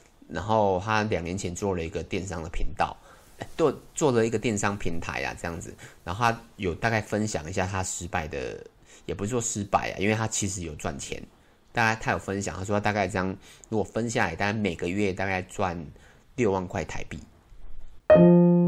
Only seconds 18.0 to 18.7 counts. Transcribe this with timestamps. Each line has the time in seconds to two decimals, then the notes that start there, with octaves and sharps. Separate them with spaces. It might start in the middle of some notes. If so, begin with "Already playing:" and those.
18.10 D#5
18.15 F3